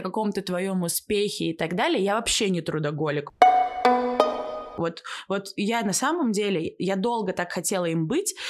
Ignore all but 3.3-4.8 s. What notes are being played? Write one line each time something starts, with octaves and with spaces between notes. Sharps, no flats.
F#5
B3
D#5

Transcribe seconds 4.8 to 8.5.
Вот, вот я на самом деле, я долго так хотела им быть,